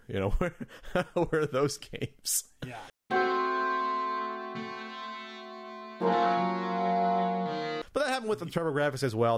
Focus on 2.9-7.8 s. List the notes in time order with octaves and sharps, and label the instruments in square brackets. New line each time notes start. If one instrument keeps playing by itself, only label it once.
[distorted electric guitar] A3 [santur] C4 F#4 C5
[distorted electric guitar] A3
[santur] F3 A#3 C#4 F4 [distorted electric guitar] F#3
[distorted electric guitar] A3
F#3
F#3
D#3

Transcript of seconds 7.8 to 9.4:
But that happened with the TurboGrafx as well.